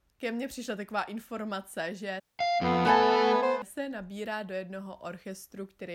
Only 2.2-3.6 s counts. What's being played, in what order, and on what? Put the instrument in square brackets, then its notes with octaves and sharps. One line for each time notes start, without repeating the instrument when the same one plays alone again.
[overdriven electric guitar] F5
[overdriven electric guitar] F2 [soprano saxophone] B3
[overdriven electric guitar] A3 A4 [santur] B4 G#5 A5
[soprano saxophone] C5